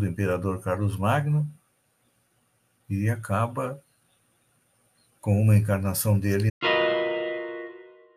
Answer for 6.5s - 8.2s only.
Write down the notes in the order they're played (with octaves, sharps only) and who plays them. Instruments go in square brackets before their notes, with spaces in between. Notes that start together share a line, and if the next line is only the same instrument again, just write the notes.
[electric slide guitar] F4 F#4 A#4 B4 D#5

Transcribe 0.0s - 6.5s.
do imperador Carlos Magno e acaba com uma encarnação dele